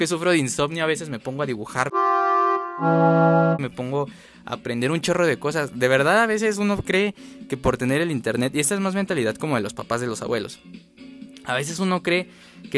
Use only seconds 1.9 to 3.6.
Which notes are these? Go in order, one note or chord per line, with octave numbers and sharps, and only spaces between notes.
F4 G4
E3 C#4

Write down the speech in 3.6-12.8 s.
me pongo a aprender un chorro de cosas. De verdad a veces uno cree que por tener el internet, y esta es más mentalidad como de los papás de los abuelos. A veces uno cree que